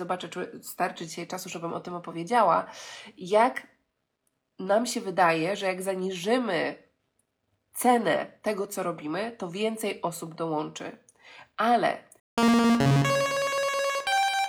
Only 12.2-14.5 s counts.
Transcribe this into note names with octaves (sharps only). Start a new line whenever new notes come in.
A#3
C#3
C#5
G5